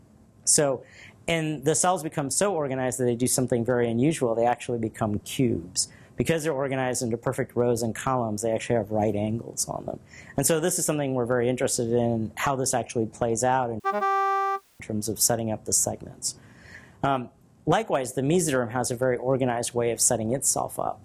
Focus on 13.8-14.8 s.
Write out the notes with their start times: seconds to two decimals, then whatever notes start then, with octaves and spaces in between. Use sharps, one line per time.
13.85 G4
13.93 G#3
14.01 G4